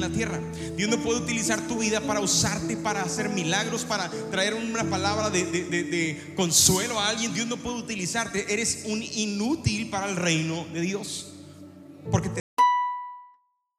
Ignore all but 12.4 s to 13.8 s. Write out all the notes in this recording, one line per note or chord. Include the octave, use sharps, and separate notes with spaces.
B5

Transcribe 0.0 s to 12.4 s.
la tierra. Dios no puede utilizar tu vida para usarte, para hacer milagros, para traer una palabra de, consuelo a alguien. Dios no puede utilizarte. Eres un inútil para el reino de Dios. Porque te